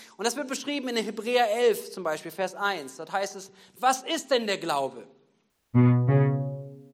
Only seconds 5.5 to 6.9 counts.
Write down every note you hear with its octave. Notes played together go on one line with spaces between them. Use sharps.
B2
C#3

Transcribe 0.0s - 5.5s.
Und das wird beschrieben in Hebräer 11 zum Beispiel, Vers 1. Dort heißt es, was ist denn der Glaube?